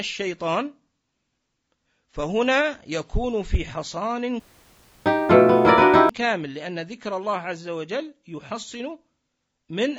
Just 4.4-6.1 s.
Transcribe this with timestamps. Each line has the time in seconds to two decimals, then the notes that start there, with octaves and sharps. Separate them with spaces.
5.06 D#4 G4
5.29 B2 A3 F4
5.49 B3
5.65 A#3 E4 A#4 D5
5.78 D4 F#4 A#4 B4
5.93 D#4 E4 G4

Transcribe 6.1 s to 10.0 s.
كامل لأن ذكر الله عز وجل يحصن من